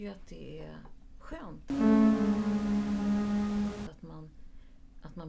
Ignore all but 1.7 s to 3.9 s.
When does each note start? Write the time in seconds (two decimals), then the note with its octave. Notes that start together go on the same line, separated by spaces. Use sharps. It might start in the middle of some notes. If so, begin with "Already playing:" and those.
Already playing: C#3
1.78 A3
2.17 G#3
2.96 G#3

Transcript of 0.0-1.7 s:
ju att det är skönt